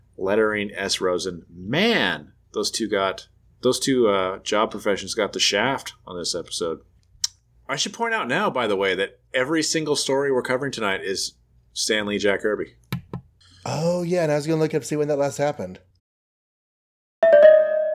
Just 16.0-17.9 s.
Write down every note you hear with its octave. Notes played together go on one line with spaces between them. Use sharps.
E5
D5
D#5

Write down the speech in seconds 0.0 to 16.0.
lettering S. Rosen. Man, those two got those two uh, job professions got the shaft on this episode. I should point out now, by the way, that every single story we're covering tonight is Stan Lee Jack Kirby. Oh yeah, and I was gonna look up see when that last happened.